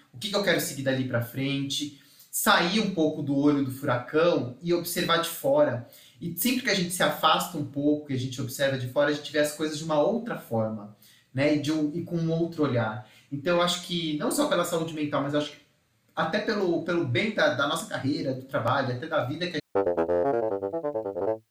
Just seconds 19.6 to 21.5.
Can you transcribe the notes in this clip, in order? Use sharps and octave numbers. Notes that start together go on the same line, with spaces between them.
G2
F2
E2
F2
C#3
A#2
A2
G2
G2
E3
D3
A2
G2
F2
G2
A2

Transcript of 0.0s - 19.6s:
O que, que eu quero seguir dali para frente? Sair um pouco do olho do furacão e observar de fora. E sempre que a gente se afasta um pouco e a gente observa de fora, a gente vê as coisas de uma outra forma, né? E, de um, e com um outro olhar. Então, eu acho que, não só pela saúde mental, mas acho que até pelo, pelo bem da, da, nossa carreira, do trabalho, até da vida que a